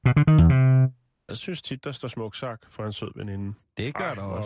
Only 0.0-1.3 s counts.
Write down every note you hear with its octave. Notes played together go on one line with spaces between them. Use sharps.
B2
D3
D#3
E2
C3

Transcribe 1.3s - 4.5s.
jeg synes tit, der står smuk sak for en sød veninde. det gør Ej, der hvor også.